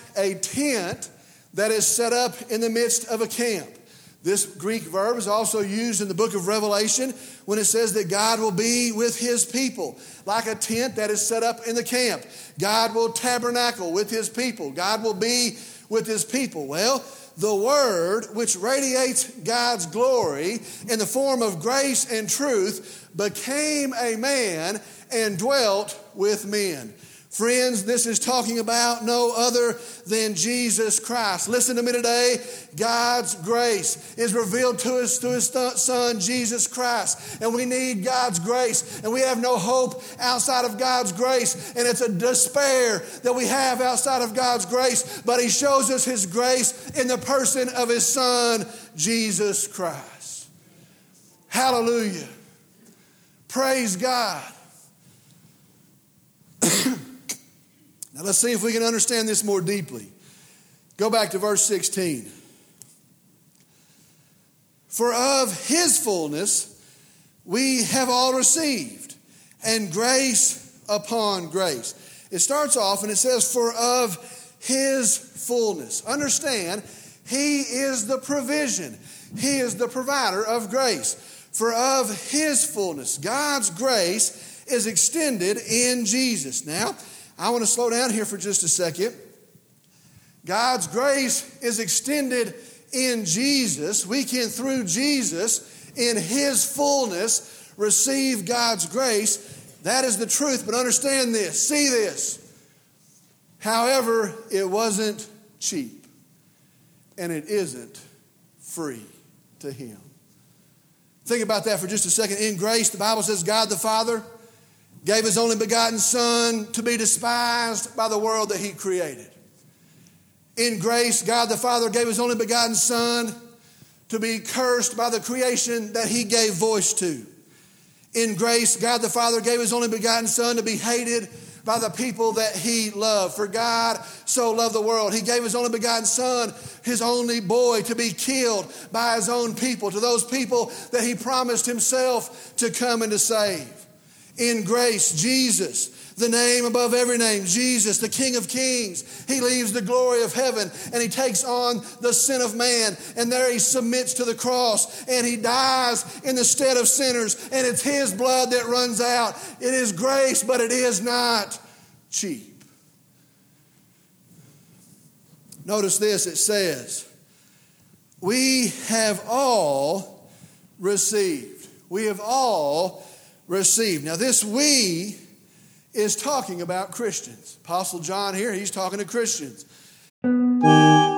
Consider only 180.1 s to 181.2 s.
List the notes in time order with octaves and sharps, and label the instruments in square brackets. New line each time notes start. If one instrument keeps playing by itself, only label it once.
[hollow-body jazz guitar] B3
[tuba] D#3 [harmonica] G4 G#5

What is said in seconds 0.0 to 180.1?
a tent that is set up in the midst of a camp. This Greek verb is also used in the book of Revelation when it says that God will be with his people, like a tent that is set up in the camp. God will tabernacle with his people, God will be with his people. Well, the Word, which radiates God's glory in the form of grace and truth, became a man and dwelt with men. Friends, this is talking about no other than Jesus Christ. Listen to me today. God's grace is revealed to us through His Son, Jesus Christ. And we need God's grace. And we have no hope outside of God's grace. And it's a despair that we have outside of God's grace. But He shows us His grace in the person of His Son, Jesus Christ. Hallelujah. Praise God. Now let's see if we can understand this more deeply. Go back to verse 16. For of his fullness we have all received, and grace upon grace. It starts off and it says, For of his fullness. Understand, he is the provision, he is the provider of grace. For of his fullness, God's grace is extended in Jesus. Now, I want to slow down here for just a second. God's grace is extended in Jesus. We can, through Jesus, in His fullness, receive God's grace. That is the truth. But understand this, see this. However, it wasn't cheap, and it isn't free to Him. Think about that for just a second. In grace, the Bible says God the Father gave his only begotten Son to be despised by the world that he created. In grace, God the Father gave his only begotten Son to be cursed by the creation that he gave voice to. In grace, God the Father gave his only begotten Son to be hated by the people that he loved. For God so loved the world. He gave his only begotten Son, his only boy, to be killed by his own people, to those people that he promised himself to come and to save in grace, Jesus, the name above every name, Jesus, the King of Kings. He leaves the glory of heaven and he takes on the sin of man. And there he submits to the cross and he dies in the stead of sinners. And it's his blood that runs out. It is grace, but it is not cheap. Notice this it says, We have all received. We have all received. Now, this we is talking about Christians. Apostle John here, he's talking to Christians.